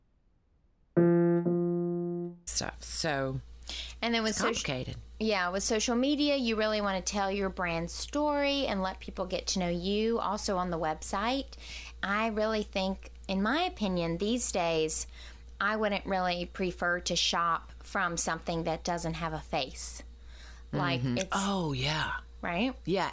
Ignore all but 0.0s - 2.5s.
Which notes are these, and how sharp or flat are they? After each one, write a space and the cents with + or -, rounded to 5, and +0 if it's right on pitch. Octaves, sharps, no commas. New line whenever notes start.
F3 -30
F3 -10